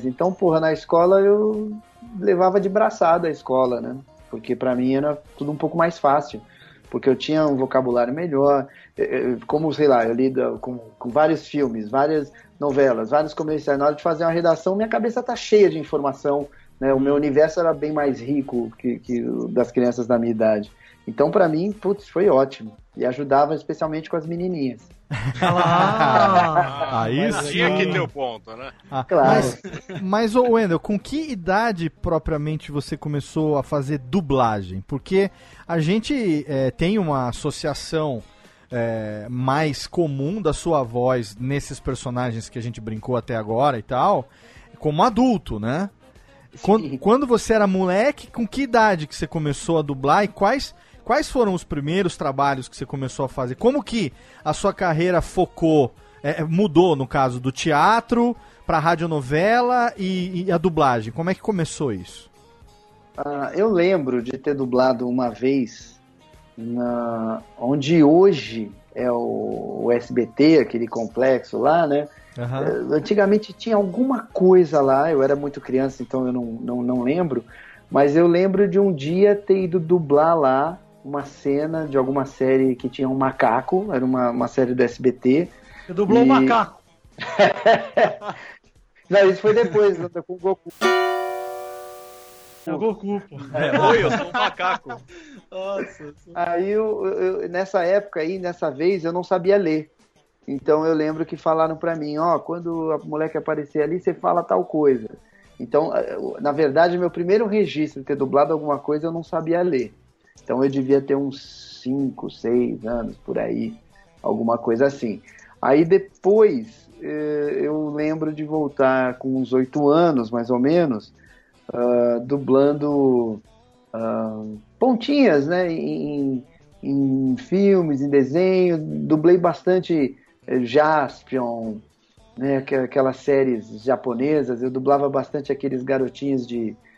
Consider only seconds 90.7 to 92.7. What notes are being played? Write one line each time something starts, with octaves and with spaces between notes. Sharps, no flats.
F#4 B4 D5 F5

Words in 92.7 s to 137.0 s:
É o Goku, pô. É, Oi, eu sou um macaco. Nossa. Aí eu, eu- nessa época aí, nessa vez, eu não sabia ler. Então eu lembro que falaram pra mim, ó, quando a moleque aparecer ali, você fala tal coisa. Então, eh, na verdade, meu primeiro registro de ter dublado alguma coisa, eu não sabia ler. Então eu devia ter uns 5, 6 anos por aí, alguma coisa assim. Aí depois eh, eu lembro de voltar com uns 8 anos, mais ou menos, ah, dublando ah, pontinhas, né, em, em filmes, em desenhos, dublei bastante Jaspion, né, aqu- aquelas séries japonesas, eu dublava bastante aqueles garotinhos de,